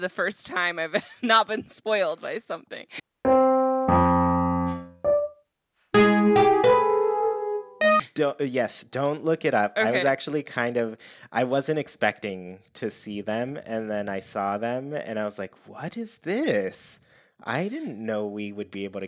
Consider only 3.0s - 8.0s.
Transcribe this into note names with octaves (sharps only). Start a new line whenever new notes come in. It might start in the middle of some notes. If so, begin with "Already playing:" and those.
C4
F2
D5
G#3 E4 G#4
G4
A4 B4
A3 D#5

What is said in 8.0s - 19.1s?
don't yes, don't look it up. I was actually kind of I wasn't expecting to see them, and then I saw them, and I was like, "What is this?" I didn't know we would be able to